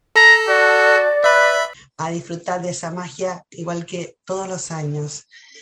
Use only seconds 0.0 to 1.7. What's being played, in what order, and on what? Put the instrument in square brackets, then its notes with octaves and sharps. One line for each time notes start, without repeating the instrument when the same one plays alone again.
[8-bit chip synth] A4 [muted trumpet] A#5
[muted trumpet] F#4 [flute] D5
[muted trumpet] B4 [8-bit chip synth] E5 B5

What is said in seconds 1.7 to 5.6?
a disfrutar de esa magia igual que todos los años.